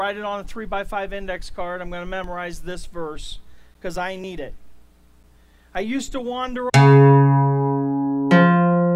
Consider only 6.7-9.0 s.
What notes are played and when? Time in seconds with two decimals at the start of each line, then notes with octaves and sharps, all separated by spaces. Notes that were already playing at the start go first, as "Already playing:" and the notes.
6.74 C#3
8.31 F3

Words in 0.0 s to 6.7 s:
write it on a 3 by 5 index card. I'm going to memorize this verse because I need it. I used to wander